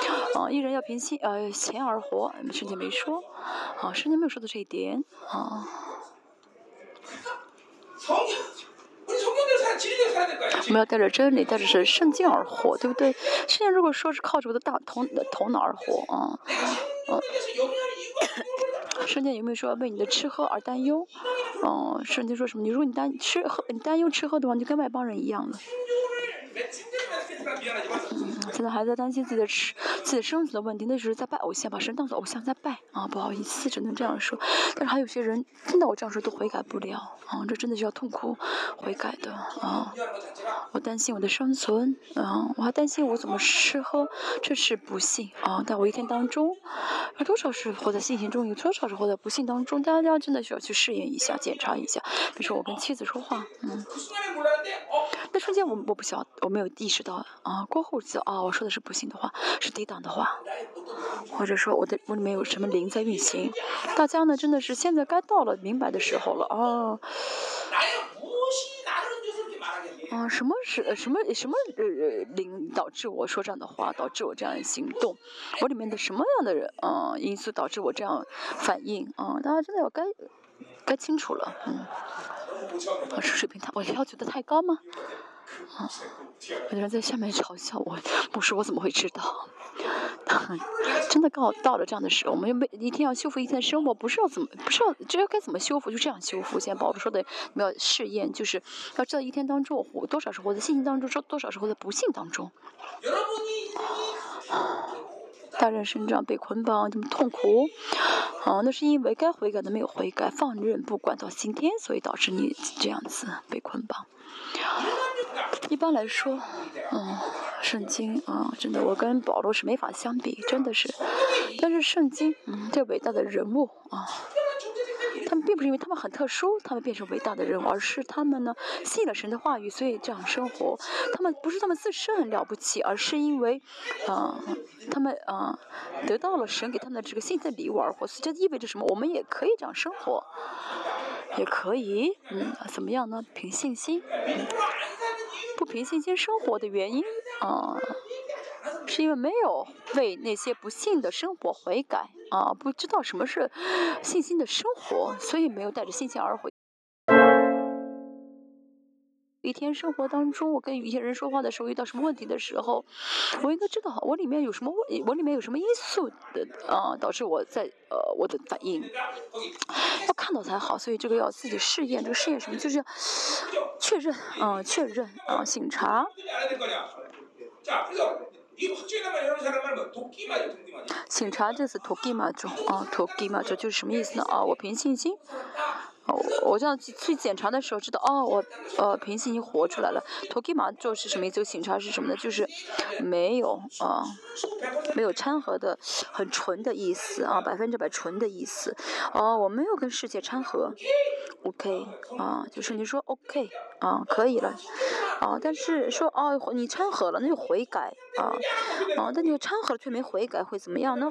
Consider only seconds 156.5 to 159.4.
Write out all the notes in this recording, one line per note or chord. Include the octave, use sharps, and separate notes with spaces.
A#3 C#4 A4 C5 E5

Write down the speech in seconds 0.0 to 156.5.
啊，艺人要凭心呃钱而活，圣经没说。啊，圣经没有说到这一点啊。我们要带着真理，带着是圣经而活，对不对？圣经如果说是靠着我的大头头脑而活啊，圣经有没有说为你的吃喝而担忧？嗯，圣经说什么？你如果你担吃喝，你担忧吃喝的话，你就跟外邦人一样了。嗯，现在还在担心自己的吃、自己的生存的问题，那就是在拜偶像，把神当做偶像在拜啊！不好意思，只能这样说。但是还有些人听到我这样说都悔改不了啊！这真的是要痛苦悔改的啊！我担心我的生存啊，我还担心我怎么吃喝，这是不幸啊！在我一天当中，有多少是活在信心中，有多少是活在不幸当中？大家真的需要去试验一下、检查一下。比如说我跟妻子说话，嗯，那瞬间我我不晓，我没有意识到啊，过后知道啊，我说的是不幸的话，是抵挡的话，或者说我的我里面有什么灵在运行？大家呢，真的是现在该到了明白的时候了啊。啊，什么是什么什么呃领导致我说这样的话，导致我这样行动？我里面的什么样的人啊因素导致我这样反应啊？大家真的要该该清楚了，嗯。我是水平太，我要求的太高吗？啊，有人在下面嘲笑我，不说我怎么会知道？真的到到了这样的时候，我们又没一天要修复一天的生活，不是要怎么，不是要知道该怎么修复，就这样修复。现在宝宝说的，要试验，就是要知道一天当中我活多少时活在信心当中，说多少时候在不幸当中。大人身上被捆绑，这么痛苦，啊，那是因为该悔改的没有悔改，放任不管到今天，所以导致你这样子被捆绑。一般来说，嗯，圣经啊，真的，我跟保罗是没法相比，真的是。但是圣经，嗯，这伟大的人物啊。他们并不是因为他们很特殊，他们变成伟大的人，而是他们呢信了神的话语，所以这样生活。他们不是他们自身很了不起，而是因为，啊，他们啊得到了神给他们的这个信的礼物而活。这意味着什么？我们也可以这样生活，也可以，嗯，怎么样呢？凭信心，不凭信心生活的原因，啊。是因为没有为那些不幸的生活悔改啊，不知道什么是信心的生活，所以没有带着信心而活。